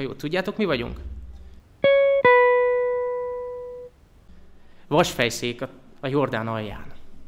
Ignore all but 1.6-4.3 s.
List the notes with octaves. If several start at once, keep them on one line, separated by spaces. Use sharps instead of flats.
C#5
B4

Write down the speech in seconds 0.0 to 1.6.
a jót. Tudjátok, mi vagyunk?